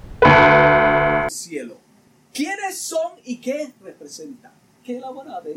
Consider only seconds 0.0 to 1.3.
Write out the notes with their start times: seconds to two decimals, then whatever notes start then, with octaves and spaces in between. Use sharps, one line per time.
0.22 D2 B4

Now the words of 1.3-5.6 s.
cielo. ¿Quiénes son y qué representan? ¿Qué